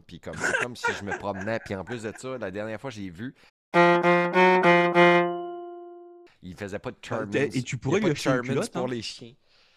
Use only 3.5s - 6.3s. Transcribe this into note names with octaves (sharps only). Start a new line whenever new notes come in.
F3
F3
F#3
F3
F3